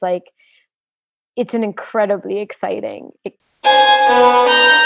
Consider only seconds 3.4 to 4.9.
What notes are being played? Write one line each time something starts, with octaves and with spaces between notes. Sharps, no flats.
C5 G#5
B3 B4
A#5 G6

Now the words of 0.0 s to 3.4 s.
like it's an incredibly exciting